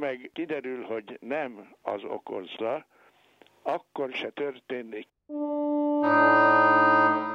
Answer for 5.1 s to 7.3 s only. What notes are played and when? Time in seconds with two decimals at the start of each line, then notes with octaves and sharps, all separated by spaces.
5.31 D4
6.03 A2 D#4